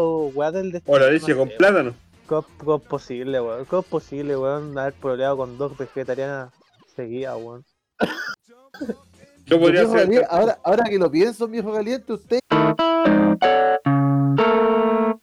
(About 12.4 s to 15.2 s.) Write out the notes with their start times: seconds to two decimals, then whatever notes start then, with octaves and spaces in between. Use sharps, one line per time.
12.52 D#3 A3 E4
12.79 E4
13.05 F2 G#3 D#4 C5 D5
13.42 A4 C#5 D5 F#5
13.86 C#3
14.38 A3 A#3 A4 A#4